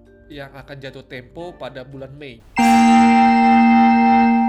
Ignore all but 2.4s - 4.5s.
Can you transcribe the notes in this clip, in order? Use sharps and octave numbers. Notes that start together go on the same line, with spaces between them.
A#3 G5 A#5 C7 E7